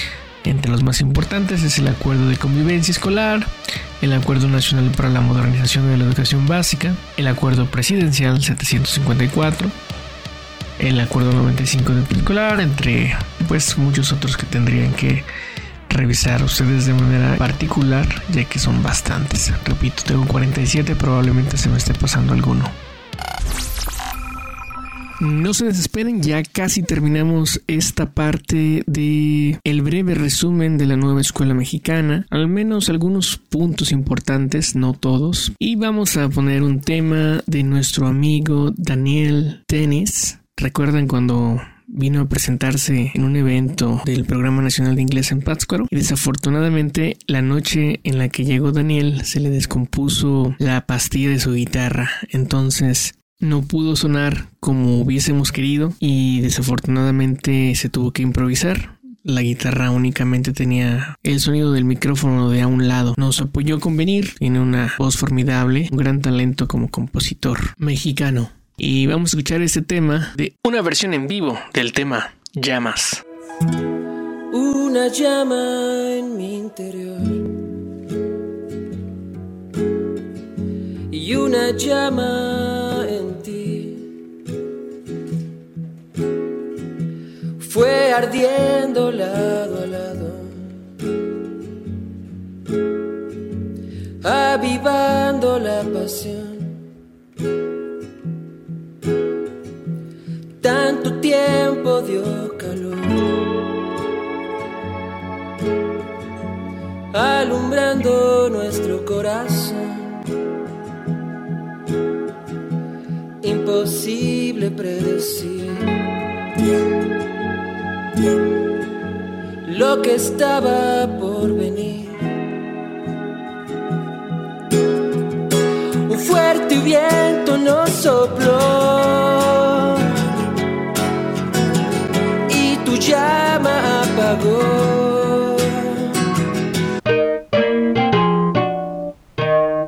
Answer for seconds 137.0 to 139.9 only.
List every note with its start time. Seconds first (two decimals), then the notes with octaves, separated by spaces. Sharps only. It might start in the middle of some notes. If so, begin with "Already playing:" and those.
137.06 D#4 A#4
137.53 A#3 E4 D5
137.95 A#3 C4
138.12 F3 G#4
138.55 D4 F#4
139.38 D#3 D#4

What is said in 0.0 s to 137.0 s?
Entre los más importantes es el Acuerdo de Convivencia Escolar, el Acuerdo Nacional para la Modernización de la Educación Básica, el Acuerdo Presidencial 754, el Acuerdo 95 de Escolar, entre pues muchos otros que tendrían que revisar ustedes de manera particular, ya que son bastantes. Repito, tengo 47, probablemente se me esté pasando alguno. No se desesperen, ya casi terminamos esta parte de el breve resumen de la nueva escuela mexicana, al menos algunos puntos importantes, no todos, y vamos a poner un tema de nuestro amigo Daniel Tennis. ¿Recuerdan cuando vino a presentarse en un evento del Programa Nacional de Inglés en Pátzcuaro y desafortunadamente la noche en la que llegó Daniel se le descompuso la pastilla de su guitarra entonces no pudo sonar como hubiésemos querido y desafortunadamente se tuvo que improvisar. La guitarra únicamente tenía el sonido del micrófono de a un lado. Nos apoyó con venir, tiene una voz formidable, un gran talento como compositor mexicano. Y vamos a escuchar este tema de una versión en vivo del tema Llamas. Una llama en mi interior y una llama en ti. Fue ardiendo lado a lado, avivando la pasión. Tiempo dio calor, alumbrando nuestro corazón. Imposible predecir lo que estaba por venir. Un fuerte viento nos sopló llama apagó.